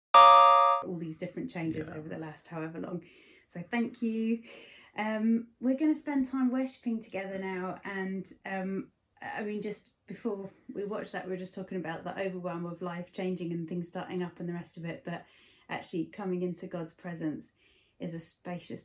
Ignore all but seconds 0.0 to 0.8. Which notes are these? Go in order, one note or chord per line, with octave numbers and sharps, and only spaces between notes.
C#5 F5 A#5 D6 D#6